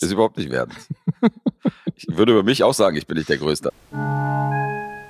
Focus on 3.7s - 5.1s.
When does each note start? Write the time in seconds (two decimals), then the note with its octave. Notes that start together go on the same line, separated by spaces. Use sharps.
3.93 C#3 G#3 D4
4.51 G#5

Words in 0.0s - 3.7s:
ist überhaupt nicht wertend. Ich würde über mich auch sagen, ich bin nicht der Größte.